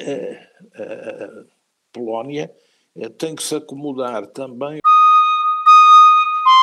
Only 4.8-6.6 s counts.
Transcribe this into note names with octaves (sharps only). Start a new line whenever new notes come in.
D#6
D#6
C6